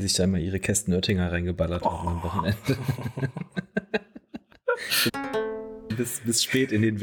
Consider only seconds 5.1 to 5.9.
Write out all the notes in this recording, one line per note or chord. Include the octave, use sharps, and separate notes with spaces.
C#4
C4
A3